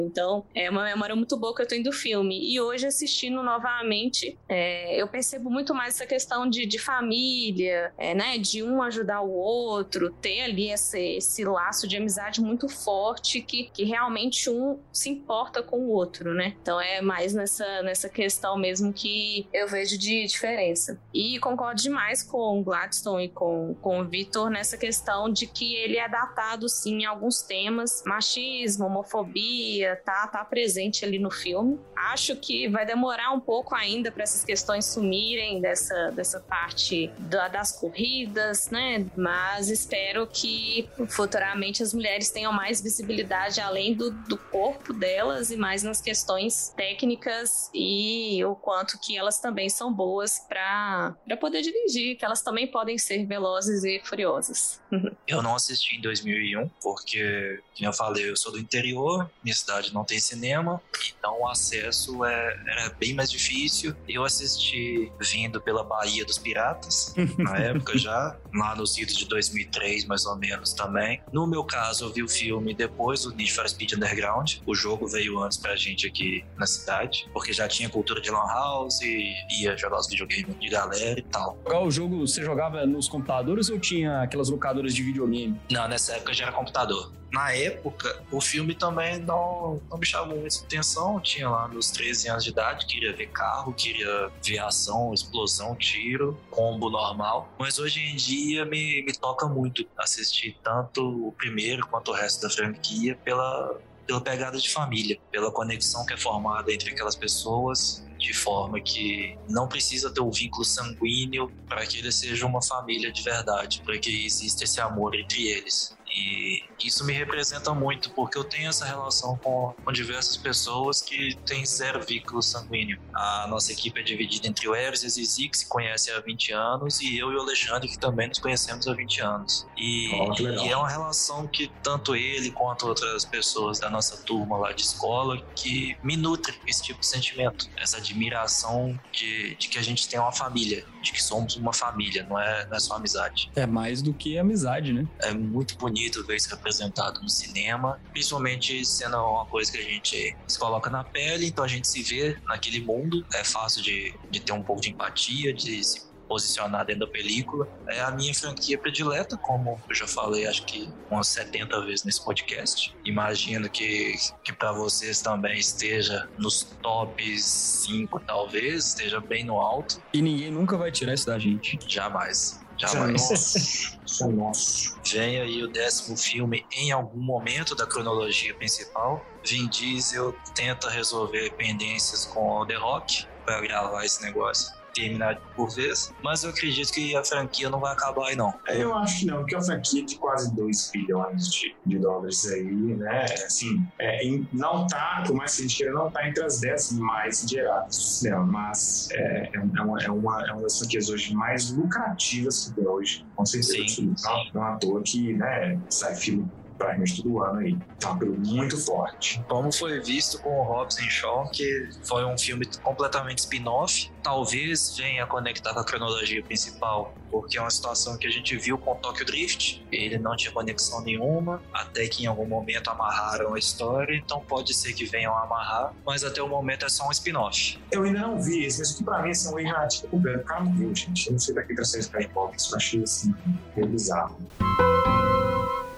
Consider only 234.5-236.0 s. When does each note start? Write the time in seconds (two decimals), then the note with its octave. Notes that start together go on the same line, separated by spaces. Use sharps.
234.60 E1 F#2 A2 C#4 C6 E6
234.79 F2 C4 B4
235.05 A1 F#2 A#2 C4